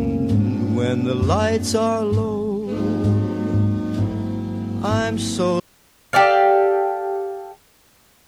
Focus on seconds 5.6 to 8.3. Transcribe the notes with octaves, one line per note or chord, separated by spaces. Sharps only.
G4 A4 D5 F5